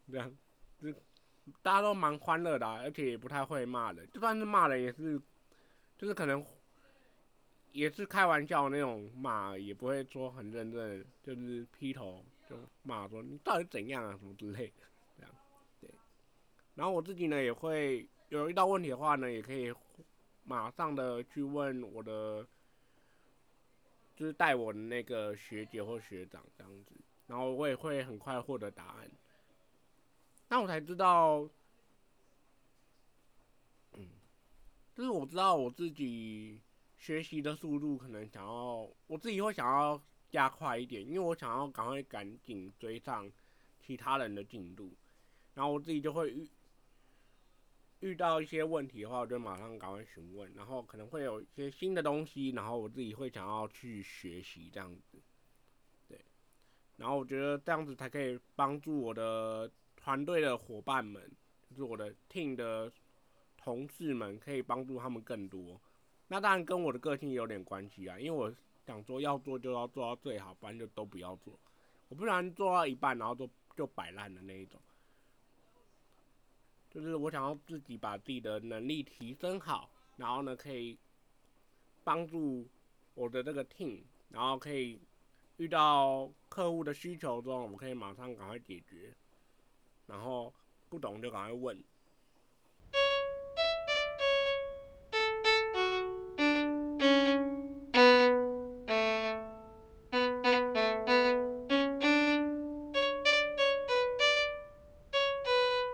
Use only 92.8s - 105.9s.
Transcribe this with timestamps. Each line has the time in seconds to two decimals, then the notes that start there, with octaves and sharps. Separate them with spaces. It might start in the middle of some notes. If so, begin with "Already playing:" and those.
92.94 C#5
93.57 E5
93.88 D5
94.19 C#5
95.13 A4
95.45 A4
95.75 F#4
96.38 D4
97.00 C#4
97.94 B3
98.88 A3
100.13 B3
100.44 B3
100.75 A3
101.08 B3
101.70 C#4
102.01 D4
102.94 C#5
103.25 D5
103.58 C#5
103.88 B4
104.20 D5
105.13 C#5
105.45 B4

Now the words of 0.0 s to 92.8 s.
这样，就大家都蛮欢乐的，而且也不太会骂人，就算是骂人也是，就是可能也是开玩笑那种骂，也不会说很认真，就是劈头就骂说你到底怎样啊什么之类的。这样，对然后我自己呢，也会有遇到问题的话呢，也可以马上的去问我的，就是带我的那个学姐或学长这样子，然后我也会很快获得答案。那我才知道，嗯，就是我知道我自己学习的速度可能想要，我自己会想要加快一点，因为我想要赶快赶紧追上其他人的进度，然后我自己就会遇。遇到一些问题的话，我就马上赶快询问，然后可能会有一些新的东西，然后我自己会想要去学习这样子，对，然后我觉得这样子才可以帮助我的团队的伙伴们，就是我的 team 的 同事们，可以帮助他们更多。那当然跟我的个性有点关系啊，因为我想说要做就要做到最好，不然就都不要做。我不然做到一半，然后就就摆烂的那一种。就是我想要自己把自己的能力提升好，然后呢可以帮助 我的这个 team，然后可以 遇到客户的需求中，我可以马上赶快解决，然后不懂就赶快问，